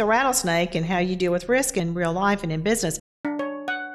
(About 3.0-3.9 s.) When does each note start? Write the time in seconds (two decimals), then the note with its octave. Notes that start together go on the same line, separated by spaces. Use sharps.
3.25 D4
3.39 C#5
3.68 F#5